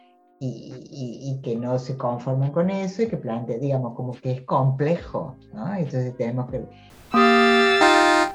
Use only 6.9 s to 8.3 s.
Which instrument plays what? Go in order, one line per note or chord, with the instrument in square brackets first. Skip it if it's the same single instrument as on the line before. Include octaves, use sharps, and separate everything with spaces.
[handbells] A#3 D#6 [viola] G4 F5 [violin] E6 A6
[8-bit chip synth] D#4 F4 [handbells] G5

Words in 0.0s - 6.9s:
y, que no se conforman con eso y que plantean, digamos, como que es complejo, ¿no? Entonces tenemos que...